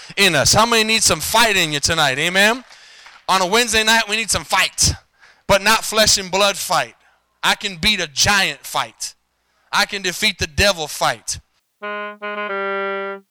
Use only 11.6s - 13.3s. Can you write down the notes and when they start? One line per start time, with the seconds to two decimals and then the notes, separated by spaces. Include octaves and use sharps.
11.83 G#3
12.22 G#3
12.36 G#3
12.49 G3